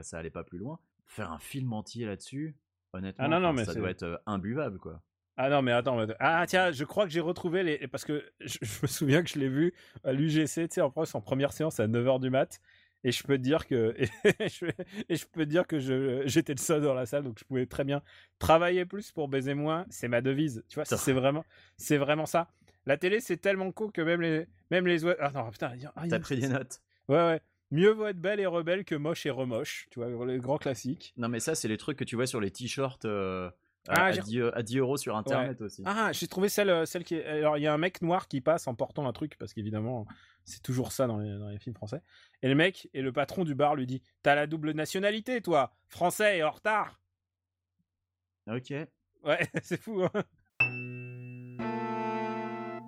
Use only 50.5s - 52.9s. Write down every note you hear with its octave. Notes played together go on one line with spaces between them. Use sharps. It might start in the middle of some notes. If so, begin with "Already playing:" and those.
B2 E7
A3 A#3 F4 E5